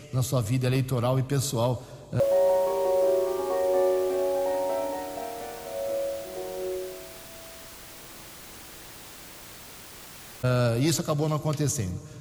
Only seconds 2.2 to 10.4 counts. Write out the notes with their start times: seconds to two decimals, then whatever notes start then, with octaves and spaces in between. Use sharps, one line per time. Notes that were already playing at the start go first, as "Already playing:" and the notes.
Already playing: E4 C#5 E5
2.31 G3 F#5 A#5
2.49 F#5 A#5
2.66 G3 A#4 C#5
2.85 F#4
3.02 E4 G4
3.26 G4
3.38 C#4
3.50 F#4 A#4
3.73 C#4 D5 F#5
4.09 C#4 E5 G5
4.35 G5
4.45 D4 F#5 A#5
4.69 E5 G5
4.81 D4
4.92 F#5 A#5
5.16 A#3 E5 G5
5.40 D5 F#5
5.52 A#3
5.65 C#5 E5
5.88 E4 B4 D5
6.24 F#3
6.35 F#4 A#4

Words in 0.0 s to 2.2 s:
na sua vida eleitoral e pessoal.